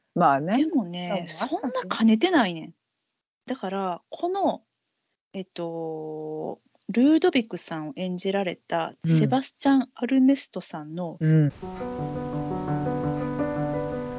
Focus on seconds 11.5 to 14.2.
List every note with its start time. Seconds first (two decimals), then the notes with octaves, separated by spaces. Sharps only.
11.62 F#3
11.80 B3
11.98 D3
12.16 B3
12.33 D3
12.50 F#3
12.68 D3
12.86 B3
13.03 D3
13.21 B3
13.39 D4
13.56 D3
13.74 B4
13.92 B3